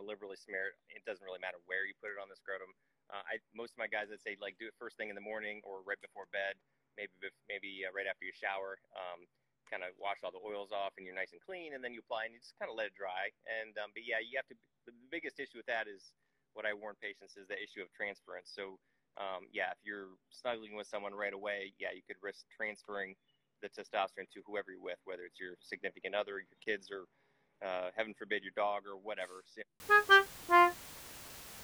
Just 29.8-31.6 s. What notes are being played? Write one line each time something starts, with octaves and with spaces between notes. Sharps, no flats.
G#4
G4
F4